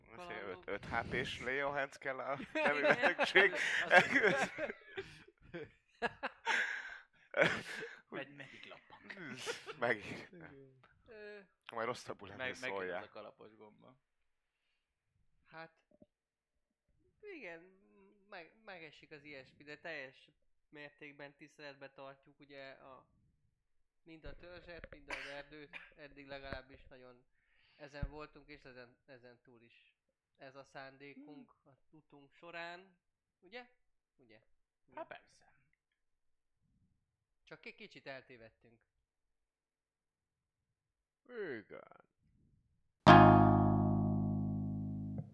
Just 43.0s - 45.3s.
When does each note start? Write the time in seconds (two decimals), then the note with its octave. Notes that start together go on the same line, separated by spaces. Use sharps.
43.07 G#1 D#4 F4 G#5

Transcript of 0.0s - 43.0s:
kalandok. 5 HP-s Leo Hands kell a nevű betegség. Megy, meddig lappang. Meg. Ö, Majd rosszabbul lenni Meg, a kalapos gomba. hát... Igen, meg, megesik az ilyesmi, de teljes mértékben tiszteletbe tartjuk ugye a mind a törzset, mind az erdőt, eddig legalábbis nagyon ezen voltunk, és ezen, ezen túl is. Ez a szándékunk a utunk során, ugye? Ugye? Hát persze. Csak egy kicsit eltévedtünk. Igen.